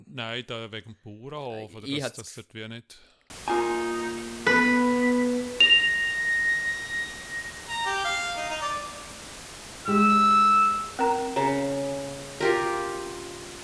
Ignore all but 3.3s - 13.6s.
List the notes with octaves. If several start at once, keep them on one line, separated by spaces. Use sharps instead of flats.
A#3 D#4 F4 G#5
B3 A4 B4 B5
A#6 F7
A#5
G4
F5
D#4
D#4
D5
G#3 G4 E6
C4 A#4 A#5
C#3 A#5
F4 G4 A#4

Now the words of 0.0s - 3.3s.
Nein, da wegen dem Bauernhof, oder Ich das, das wird wie nicht...